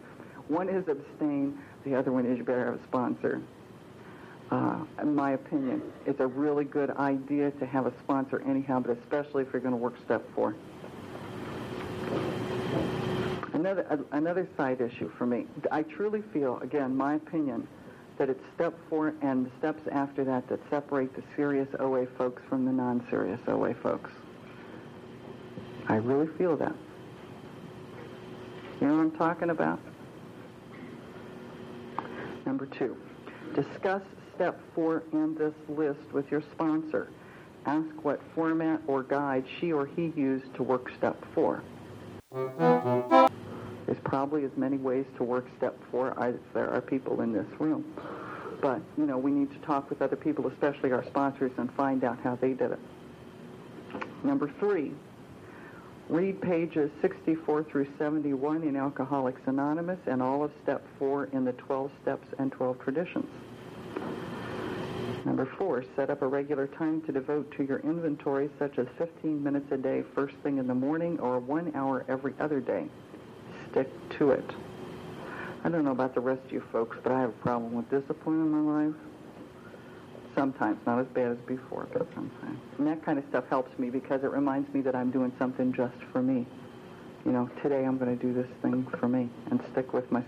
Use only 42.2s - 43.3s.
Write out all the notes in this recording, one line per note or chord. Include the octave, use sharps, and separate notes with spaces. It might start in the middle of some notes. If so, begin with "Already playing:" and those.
C3
E3 B3
B2
C4 E4